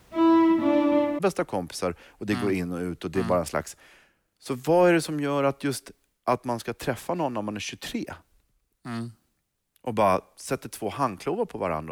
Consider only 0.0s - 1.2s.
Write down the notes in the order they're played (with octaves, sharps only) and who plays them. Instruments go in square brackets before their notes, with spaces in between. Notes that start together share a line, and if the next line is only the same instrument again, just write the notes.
[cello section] E4
D4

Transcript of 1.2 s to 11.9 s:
bästa kompisar och det går in och ut och det är bara en slags... Så vad är det som gör att just att man ska träffa någon när man är 23 Mm. och bara sätter två handklovar på varandra